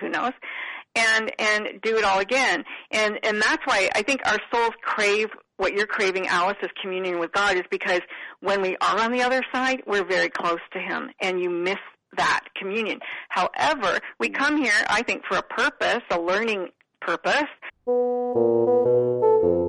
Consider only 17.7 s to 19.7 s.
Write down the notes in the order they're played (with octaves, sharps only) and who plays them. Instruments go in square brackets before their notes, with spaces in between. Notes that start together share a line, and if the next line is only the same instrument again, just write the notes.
[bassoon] B3
A#2
B3
B2
A4
F2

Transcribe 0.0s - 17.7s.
Who knows? and and do it all again. And and that's why I think our souls crave what you're craving, Alice, is communion with God, is because when we are on the other side, we're very close to Him, and you miss that communion. However, we come here, I think, for a purpose, a learning purpose,